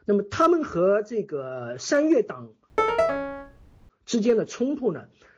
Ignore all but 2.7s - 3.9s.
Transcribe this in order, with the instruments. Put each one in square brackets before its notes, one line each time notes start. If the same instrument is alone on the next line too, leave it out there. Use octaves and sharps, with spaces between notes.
[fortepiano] A4
A#4
E5
C#4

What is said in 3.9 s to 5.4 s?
之间的冲突呢？